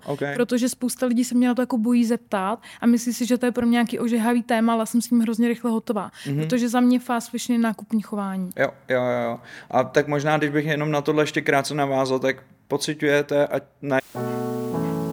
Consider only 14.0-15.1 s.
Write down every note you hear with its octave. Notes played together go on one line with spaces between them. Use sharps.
B2 A3 F#4 A4
F#2 E3 A3